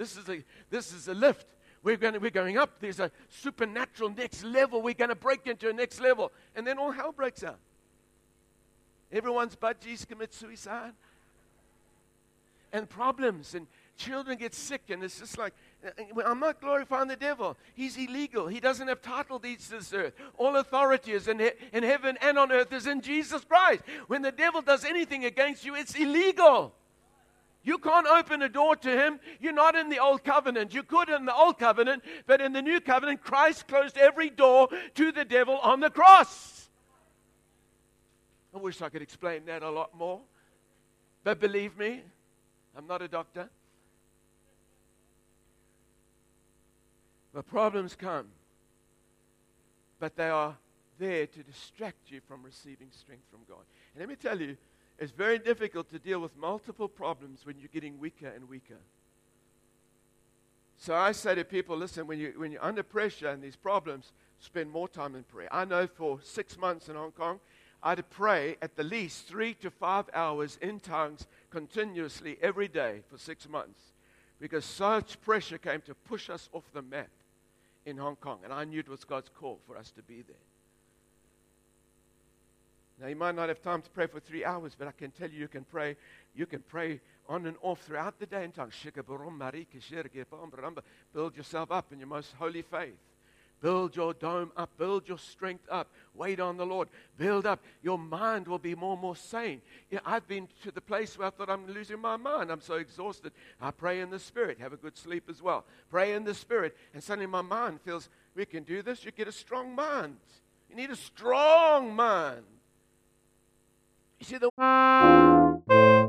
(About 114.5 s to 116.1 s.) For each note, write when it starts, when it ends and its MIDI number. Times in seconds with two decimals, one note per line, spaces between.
114.60 115.45 60
115.02 115.51 40
115.02 115.51 62
115.02 115.51 65
115.70 116.04 45
115.70 116.00 72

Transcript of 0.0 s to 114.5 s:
This is a, this is a lift. We're, going we're going up. There's a supernatural next level. We're going to break into a next level. And then all hell breaks out. Everyone's budgies commit suicide. And problems and children get sick. And it's just like, uh, uh, I'm not glorifying the devil. He's illegal. He doesn't have title deeds to this earth. All authority is in, he- in heaven and on earth is in Jesus Christ. When the devil does anything against you, it's illegal. You can't open a door to him. You're not in the old covenant. You could in the old covenant, but in the new covenant, Christ closed every door to the devil on the cross. I wish I could explain that a lot more. But believe me, I'm not a doctor. The problems come, but they are there to distract you from receiving strength from God. And let me tell you, it's very difficult to deal with multiple problems when you're getting weaker and weaker. So I say to people, listen, when, you, when you're under pressure and these problems, spend more time in prayer. I know for six months in Hong Kong, I had to pray at the least three to five hours in tongues continuously every day for six months because such pressure came to push us off the map in Hong Kong, and I knew it was God's call for us to be there. Now, you might not have time to pray for three hours, but I can tell you, you can pray. You can pray on and off throughout the day in tongues. Build yourself up in your most holy faith. Build your dome up. Build your strength up. Wait on the Lord. Build up. Your mind will be more and more sane. Yeah, I've been to the place where I thought I'm losing my mind. I'm so exhausted. I pray in the Spirit. Have a good sleep as well. Pray in the Spirit. And suddenly my mind feels, we can do this. You get a strong mind. You need a strong mind. You see, the